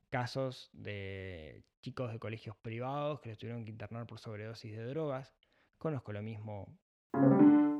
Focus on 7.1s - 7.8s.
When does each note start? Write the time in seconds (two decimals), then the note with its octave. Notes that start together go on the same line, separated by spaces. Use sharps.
7.14 C#3
7.22 C3
7.31 G3
7.39 D3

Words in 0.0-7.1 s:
casos de chicos de colegios privados que los tuvieron que internar por sobredosis de drogas. Conozco lo mismo